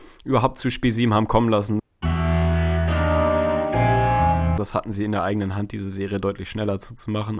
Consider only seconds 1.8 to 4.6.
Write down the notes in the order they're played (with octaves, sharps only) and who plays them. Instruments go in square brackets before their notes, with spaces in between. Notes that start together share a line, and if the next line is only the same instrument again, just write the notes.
[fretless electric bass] E2 [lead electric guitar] F#4 E5
[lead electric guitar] D#2 [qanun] D4 D#4
[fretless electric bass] A#1 [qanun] C3 [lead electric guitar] C5 G#5
[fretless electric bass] E2